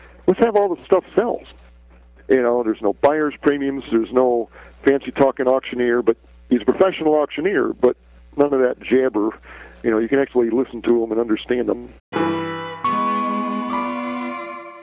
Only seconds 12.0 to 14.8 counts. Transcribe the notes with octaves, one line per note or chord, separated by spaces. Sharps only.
G2 E3 B4
G#3 B3 C#6
F4 D5 B5 D6